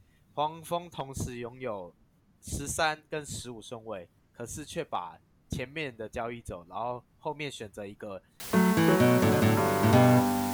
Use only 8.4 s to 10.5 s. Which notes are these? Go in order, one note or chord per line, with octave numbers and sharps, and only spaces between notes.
F#3 A3
E3
F#3
B2
A2 D3
B2
A2
G2
A2
B2 G4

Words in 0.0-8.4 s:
黄蜂同时拥有十三跟十五顺位，可是却把前面的交易走，然后后面选择一个